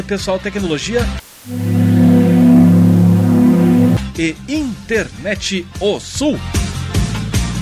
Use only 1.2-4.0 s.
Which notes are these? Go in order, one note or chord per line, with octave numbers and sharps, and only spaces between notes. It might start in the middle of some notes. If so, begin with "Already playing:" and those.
G#2 F3 B3
B3
G#2 F3
B3
A2 E3 G3 C4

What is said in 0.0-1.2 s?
Pessoal Tecnologia